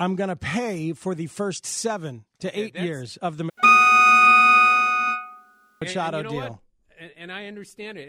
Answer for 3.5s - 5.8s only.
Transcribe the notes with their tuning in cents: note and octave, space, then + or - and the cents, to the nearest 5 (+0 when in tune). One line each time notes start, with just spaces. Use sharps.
F#5 -5 D#6 +0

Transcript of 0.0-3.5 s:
I'm going to pay for the first seven to Yeah, eight years of the and-